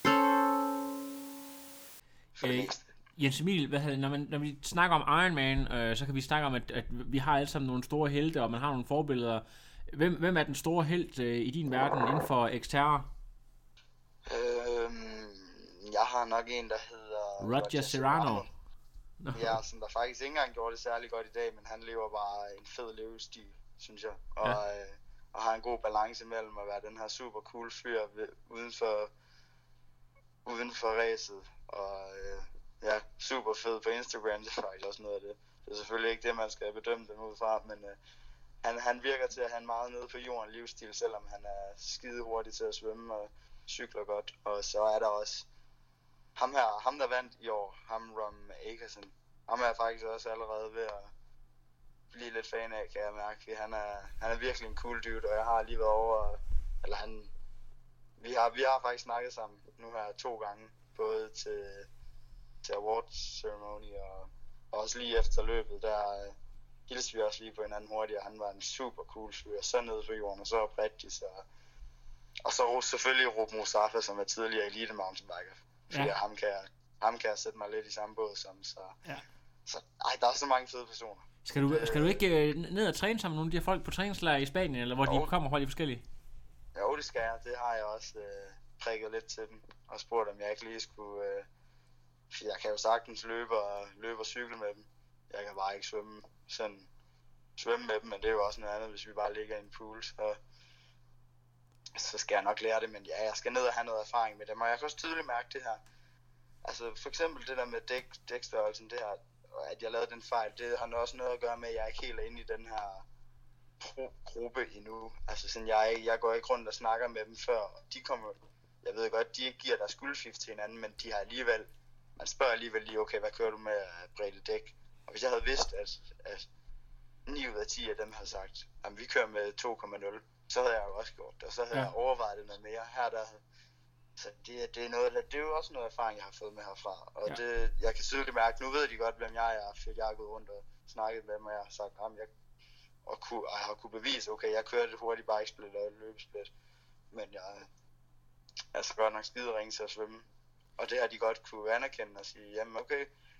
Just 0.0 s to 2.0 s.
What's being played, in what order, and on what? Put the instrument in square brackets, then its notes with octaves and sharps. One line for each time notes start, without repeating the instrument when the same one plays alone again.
[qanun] C#4 A4 C5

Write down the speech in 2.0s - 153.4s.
For Øh. Jens Emil, hvad hedder, når, man, når vi snakker om Ironman, øh, så kan vi snakke om, at, at vi har alle sammen nogle store helte, og man har nogle forbilleder. Hvem, hvem er den store helt øh, i din verden inden for Xterra? Øhm, jeg har nok en, der hedder Roger Serrano. Nå. Ja, som der faktisk ikke engang gjorde det særlig godt i dag, men han lever bare en fed levestil, synes jeg. Og, ja. øh, og har en god balance mellem at være den her super cool fyr ved, uden for, uden for racet. Og øh, ja, super fed på Instagram, det er faktisk også noget af det. Det er selvfølgelig ikke det, man skal bedømme dem ud fra, men øh, han, han virker til at have en meget nede på jorden livsstil, selvom han er skide hurtig til at svømme og cykler godt. Og så er der også ham her, ham der vandt i år, ham Rom Akerson, ham er faktisk også allerede ved at, blive lidt fan af, kan jeg mærke. Han er, han er virkelig en cool dude, og jeg har lige været over, eller han, vi har, vi har faktisk snakket sammen nu her to gange, både til, til awards ceremony og, og også lige efter løbet, der hilste vi også lige på hinanden hurtigt, og han var en super cool fyr, så nede på jorden, og så oprigtig, så og så selvfølgelig Ruben Mustafa, som er tidligere elite mountainbiker. Fordi ja. ham, kan, ham kan jeg sætte mig lidt i samme båd som, så, ja. så ej, der er så mange fede personer. Skal du, skal du ikke øh, ned og træne sammen med nogle af de her folk på træningslejr i Spanien, eller hvor jo. de kommer fra de forskellige? Jo, det skal jeg. Det har jeg også øh, prikket lidt til dem, og spurgt, om jeg ikke lige skulle... Øh, jeg kan jo sagtens løbe og, løbe og cykle med dem. Jeg kan bare ikke svømme, sådan, svømme med dem, men det er jo også noget andet, hvis vi bare ligger i en pool, så, så skal jeg nok lære det, men ja, jeg skal ned og have noget erfaring med dem, og jeg kan også tydeligt mærke det her. Altså for eksempel det der med dæk, dækstørrelsen, det her, at jeg lavede den fejl, det har også noget at gøre med, at jeg er ikke helt inde i den her gruppe endnu. Altså sådan, jeg, jeg går ikke rundt og snakker med dem før, de kommer, jeg ved godt, de ikke giver deres guldfift til hinanden, men de har alligevel, man spørger alligevel lige, okay, hvad kører du med bredde dæk? Og hvis jeg havde vidst, at, at 9 ud af 10 af dem havde sagt, at vi kører med 2,0, så havde jeg jo også gjort det, og så havde ja. jeg overvejet det noget mere. Her der, så det, det, er noget, det er jo også noget erfaring, jeg har fået med herfra. Og ja. det, jeg kan tydeligt mærke, nu ved de godt, hvem jeg er, fordi jeg har gået rundt og snakket med dem, og jeg har sagt, at jeg, og, kunne, og jeg har kunne bevise, okay, jeg kører det hurtigt bike split og løbesplit, men jeg er så godt nok skide ringe til at svømme. Og det har de godt kunne anerkende og sige, jamen okay,